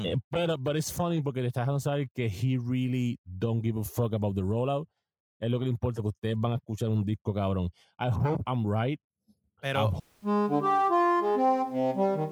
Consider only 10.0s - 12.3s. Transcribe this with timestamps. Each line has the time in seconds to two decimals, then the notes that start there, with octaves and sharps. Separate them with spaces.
10.25 G#3
10.48 D3
10.62 G4
10.91 F4
11.20 G#3
11.36 C4
11.70 C3
11.96 G3
12.15 D#3